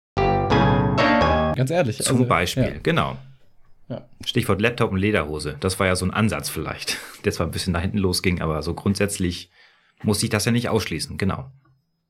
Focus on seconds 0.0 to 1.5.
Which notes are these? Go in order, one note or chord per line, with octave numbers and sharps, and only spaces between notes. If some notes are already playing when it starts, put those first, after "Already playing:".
G1 G4
B1 A2 C#3 G#5
A#3 D4 D#4 C#5 E5
D#2 G#5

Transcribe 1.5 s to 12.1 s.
Ganz ehrlich. Zum also, Beispiel, ja. genau. Ja. Stichwort Laptop und Lederhose. Das war ja so ein Ansatz vielleicht, der zwar ein bisschen nach hinten losging, aber so grundsätzlich muss ich das ja nicht ausschließen, genau.